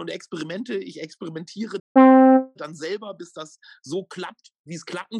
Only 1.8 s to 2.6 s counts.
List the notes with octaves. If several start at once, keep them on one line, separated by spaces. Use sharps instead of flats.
C4